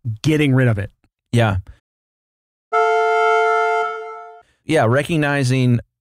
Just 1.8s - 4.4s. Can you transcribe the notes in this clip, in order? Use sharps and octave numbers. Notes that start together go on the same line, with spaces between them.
A4 F5